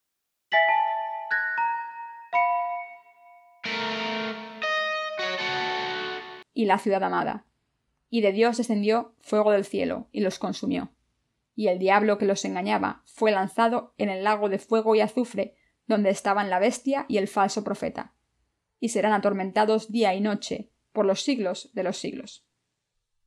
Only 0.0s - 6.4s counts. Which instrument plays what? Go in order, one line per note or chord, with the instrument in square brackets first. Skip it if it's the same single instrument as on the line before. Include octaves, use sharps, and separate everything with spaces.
[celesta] E5 G#5 A6 B6 F#7
A5
F#6 G#6 A#6
A#5
F5 B5 C#7
[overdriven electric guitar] A3 A#4
D#5
F#4 C#5
F#4 A4